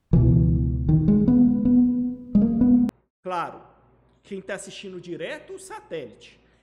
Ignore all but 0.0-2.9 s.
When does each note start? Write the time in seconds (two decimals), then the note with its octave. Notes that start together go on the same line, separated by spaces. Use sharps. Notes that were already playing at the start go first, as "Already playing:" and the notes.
0.13 C#2 B2 E3
0.89 D#3
1.08 G#3
1.28 B3
1.65 B3
2.35 G#3
2.41 A#3
2.61 B3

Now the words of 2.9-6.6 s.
claro, quem está assistindo direto, o satélite.